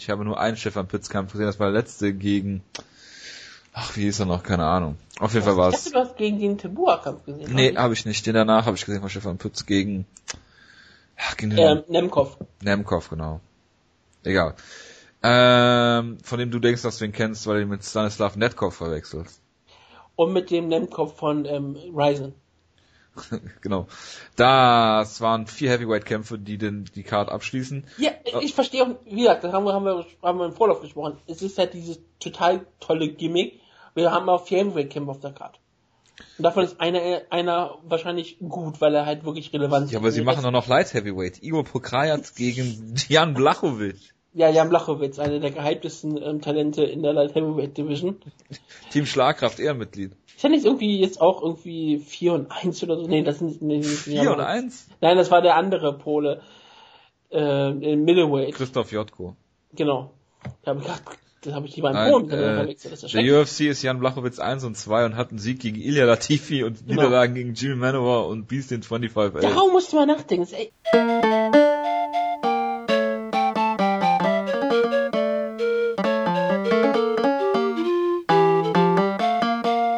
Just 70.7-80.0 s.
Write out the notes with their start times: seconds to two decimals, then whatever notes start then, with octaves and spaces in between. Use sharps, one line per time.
70.85 E5
70.93 A#3 A#4
71.08 F5
71.23 A3 A4
71.31 E5
71.53 D4 D5
71.83 F5
72.13 F5
72.43 A#3 G5
72.89 A3 C#5
73.33 A3 G5
73.56 A3 A5
73.79 G3 G5
74.01 F3 G5
74.20 F3
74.24 G3 E5
74.46 C#5
74.53 A#3
74.61 C#4
74.69 A#3 A#4
74.84 A#3
74.91 C#5
75.13 A3 D5
75.59 A#4
75.98 G3
76.04 A3 C#5
76.26 F3
76.34 C#5
76.49 G3
76.64 A#4
76.71 A3
76.83 C#4
76.94 A#3 A4
77.17 A#3
77.24 C#4
77.39 G4
77.54 A#3
77.76 E4
77.84 F4
78.29 E3 G4
78.63 A4
78.74 F3 G4
78.97 G3
79.19 A3 F5
79.42 A#3
79.64 A#3 F5